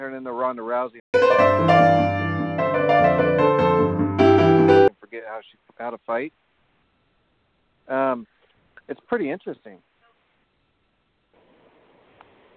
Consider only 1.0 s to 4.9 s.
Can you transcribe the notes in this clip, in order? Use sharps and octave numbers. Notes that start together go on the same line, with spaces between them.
B4
C5
D5
G2 C5 E5
E3
D5 F5
G2
G2
E3
G2
D3 C5 E5
B4 D5
D3
D5 F5
F2
C5 E5
D3 B4 D5
D3 A4 C5
F2 A4 C5
G2
G2
G2 E4 G4
E3 E4 G4
G2
G4 B4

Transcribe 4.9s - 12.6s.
and forget how she how to fight. Um, it's pretty interesting.